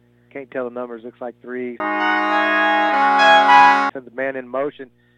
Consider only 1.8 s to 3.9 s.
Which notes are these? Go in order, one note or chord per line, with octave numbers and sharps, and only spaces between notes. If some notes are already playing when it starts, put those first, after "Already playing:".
Already playing: G#3 D#4 F#4
F#5 A#5
E5 G#5
G#3 C#4 F#4
E5 G#5
G#5 B5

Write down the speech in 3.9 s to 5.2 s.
Sends the man in motion.